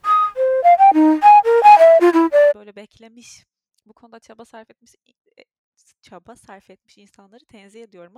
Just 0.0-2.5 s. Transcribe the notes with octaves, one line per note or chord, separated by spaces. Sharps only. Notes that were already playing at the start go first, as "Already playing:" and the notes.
D#6
C5
F5
G5
D#4
G#5
A#4
G#5
E5
F4
E4
D5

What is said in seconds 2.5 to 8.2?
böyle beklemiş bu konuda çaba sarf etmiş e, çaba sarf etmiş insanları tenzih ediyorum